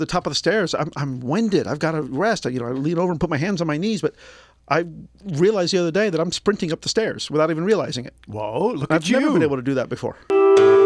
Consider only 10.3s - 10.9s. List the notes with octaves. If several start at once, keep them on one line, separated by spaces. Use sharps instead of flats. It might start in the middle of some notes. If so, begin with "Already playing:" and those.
Already playing: E4 G4
A2